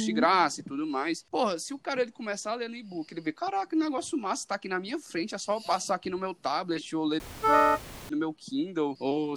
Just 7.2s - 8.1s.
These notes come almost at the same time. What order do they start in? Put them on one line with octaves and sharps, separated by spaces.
A4 D4 D#5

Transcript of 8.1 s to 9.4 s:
no meu Kindle, ou